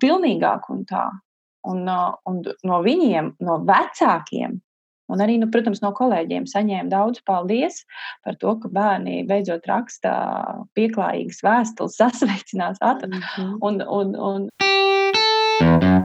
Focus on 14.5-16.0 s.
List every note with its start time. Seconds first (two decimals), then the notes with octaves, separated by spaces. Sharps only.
14.61 G4
15.14 A4
15.61 E2
15.82 F#2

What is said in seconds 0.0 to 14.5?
pilnīgāk un tā. Un, un no viņiem, no vecākiem, Un arī, nu, protams, no kolēģiem saņēmu daudz paldies par to, ka bērni beidzot raksta pieklājīgas vēstules, sasveicinās. Mm -hmm. Un, un, un,